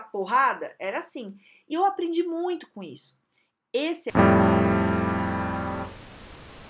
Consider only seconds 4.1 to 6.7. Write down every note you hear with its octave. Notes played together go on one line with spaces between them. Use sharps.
F2 A2 G3